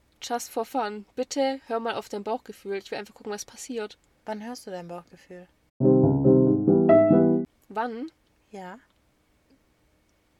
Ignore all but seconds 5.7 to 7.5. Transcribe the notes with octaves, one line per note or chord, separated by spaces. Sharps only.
C3 D#3 G3 C4
C#2
C3 D#3 G3 C4
G#2
E3 G3 B3
G#2 E5
E3 G3 B3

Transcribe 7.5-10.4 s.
Wann? Ja.